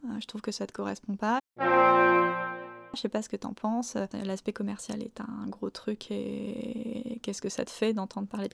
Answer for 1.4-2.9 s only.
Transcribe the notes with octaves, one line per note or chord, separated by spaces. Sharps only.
A#2 F3 C4